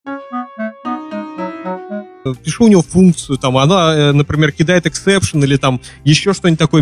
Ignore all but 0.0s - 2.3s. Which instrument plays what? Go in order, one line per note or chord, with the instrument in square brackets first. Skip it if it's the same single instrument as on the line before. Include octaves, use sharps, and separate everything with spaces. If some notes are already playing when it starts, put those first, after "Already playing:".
[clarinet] C#4 [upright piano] C#5
[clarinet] B3
A3
[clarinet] B3 [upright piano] D#4
[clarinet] G#3 [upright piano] D#4
[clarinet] F#3 [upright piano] E4
[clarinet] F#3 [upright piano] F#4
[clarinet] G#3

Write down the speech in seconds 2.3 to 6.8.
пишу у него функцию, там, она, э, например, кидает exception или там еще что-нибудь такое